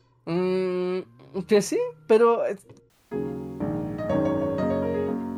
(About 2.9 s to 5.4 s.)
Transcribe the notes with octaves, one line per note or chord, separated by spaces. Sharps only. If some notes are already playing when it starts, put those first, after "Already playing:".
D#2 C#3 F#3 A#3 G#4
A#1 G#2 D#3
D#5
G#1 F#2 D#3 G#3 C#5
C#5
C#5
F#2 C#3 A#3 D#5
C#5
A#4
G#4
F#2 F#3 A#3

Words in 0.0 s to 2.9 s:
Mm, que sí, pero